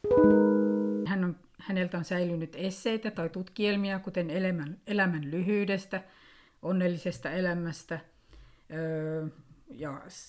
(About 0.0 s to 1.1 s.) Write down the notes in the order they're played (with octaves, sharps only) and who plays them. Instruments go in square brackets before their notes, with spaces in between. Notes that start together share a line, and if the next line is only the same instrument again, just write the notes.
[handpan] G#4
B4
D#4
G#3
A#4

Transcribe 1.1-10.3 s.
hän on, häneltä on säilynyt esseitä tai tutkielmia, kuten elämän, elämän lyhyydestä, onnellisesta elämästä. Ja